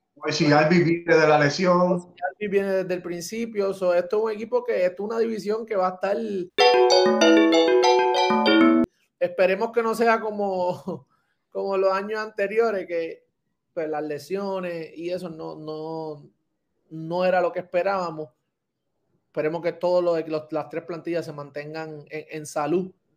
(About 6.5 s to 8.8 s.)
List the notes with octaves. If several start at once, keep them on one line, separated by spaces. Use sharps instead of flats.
G#4 B4 F#5 A5
F#4
C#5 G#5
A3
E4 B4 E5
G#4
B4 E5 G#5
F#4
B4 F#5 A5
F#4
C#5 F#5 A5
A3
E4 G#4 C#5
B3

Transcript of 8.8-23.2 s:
Esperemos que no sea como, como los años anteriores, que pues, las lesiones y eso no, no, no era lo que esperábamos. Esperemos que todas las tres plantillas se mantengan en, salud